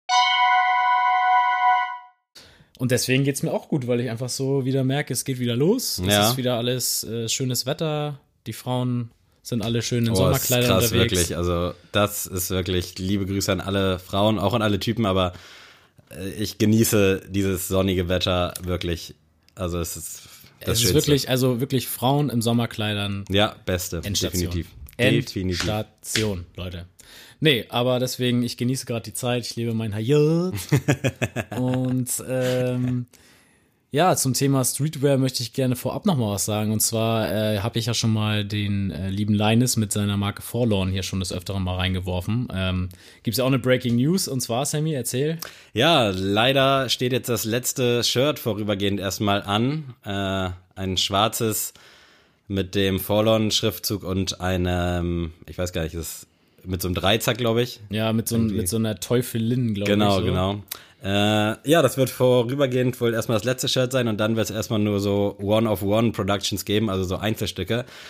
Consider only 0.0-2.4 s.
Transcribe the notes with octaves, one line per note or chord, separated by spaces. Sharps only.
F#5 B5 C6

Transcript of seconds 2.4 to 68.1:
Und deswegen geht's mir auch gut, weil ich einfach so wieder merke, es geht wieder los. Es Ja. ist wieder alles äh, schönes Wetter. Die Frauen sind alle schön in Oh, ist Sommerkleidern krass, unterwegs. wirklich. Also das ist wirklich liebe Grüße an alle Frauen, auch an alle Typen, aber ich genieße dieses sonnige Wetter wirklich. Also es ist das es ist wirklich, also wirklich Frauen im Sommerkleidern ja, beste, Endstation. definitiv. Definitiv. Endstation, Leute. Nee, aber deswegen, ich genieße gerade die Zeit, ich lebe mein Hayat. und ähm, ja, zum Thema Streetwear möchte ich gerne vorab noch mal was sagen. Und zwar äh, habe ich ja schon mal den äh, lieben Linus mit seiner Marke Forlorn hier schon des Öfteren mal reingeworfen. Ähm, Gibt ja auch eine Breaking News. Und zwar, Sammy, erzähl. Ja, leider steht jetzt das letzte Shirt vorübergehend erstmal an. Äh, ein schwarzes mit dem Forlorn-Schriftzug und einem, ich weiß gar nicht, ist mit so einem Dreizack, glaube ich. Ja, mit so, mit so einer Teufelin, glaube ich. Genau, so. genau. Äh, ja, das wird vorübergehend wohl erstmal das letzte Shirt sein und dann wird es erstmal nur so One-of-One-Productions geben, also so Einzelstücke.